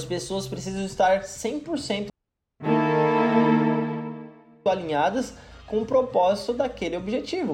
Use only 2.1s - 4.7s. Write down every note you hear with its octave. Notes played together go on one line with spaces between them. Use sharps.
D#3 A#3 E4 A4